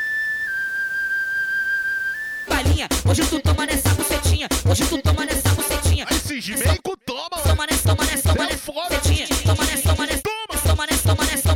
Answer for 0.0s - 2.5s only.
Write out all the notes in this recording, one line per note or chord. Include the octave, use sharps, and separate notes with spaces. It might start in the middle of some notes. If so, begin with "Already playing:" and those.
Already playing: A6
G6
A6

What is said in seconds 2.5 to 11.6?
balinha. Hoje tu toma nessa bucetinha. Hoje tu toma nessa bucetinha. Esse Gimeco toma. Toma nessa, toma nessa, toma nessa bucetinha. Toma nessa, toma nessa, toma nessa, toma nessa,